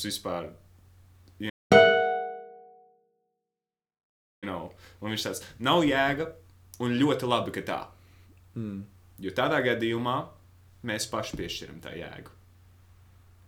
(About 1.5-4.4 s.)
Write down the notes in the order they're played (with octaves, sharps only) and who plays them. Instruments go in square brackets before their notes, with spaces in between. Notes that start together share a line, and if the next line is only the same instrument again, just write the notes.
[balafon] G#4 A#4 E5 [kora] F#5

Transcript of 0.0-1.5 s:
vispār, you